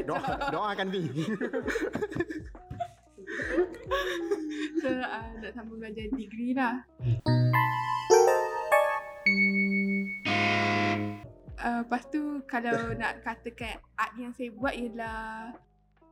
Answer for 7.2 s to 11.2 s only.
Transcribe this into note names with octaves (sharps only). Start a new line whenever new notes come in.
B2 D#4
A5 B5 C6
F#4 A4 A#4 G5
C5 D#5 A5 A#5
D5 D#5 G#5 A5 C#6
G3 C#7
G#2 D#4 F4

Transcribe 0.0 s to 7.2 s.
Doa, doakan ni. So uh, nak sambung belajar degree lah.